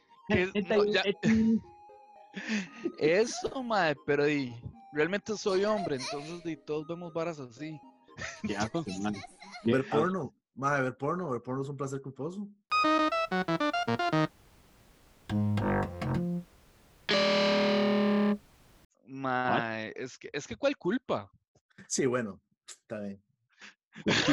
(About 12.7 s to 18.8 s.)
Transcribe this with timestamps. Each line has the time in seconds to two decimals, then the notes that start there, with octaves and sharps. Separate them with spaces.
12.72 D#6
12.84 D#4
12.99 D#4
13.12 E5
13.31 F#3
13.48 E3
13.60 D4
13.73 F5
13.88 A#2
13.99 F4
14.13 D#3
15.29 G#2
15.57 G1
15.82 F2
16.01 F1
16.14 F3
17.11 G#3 D5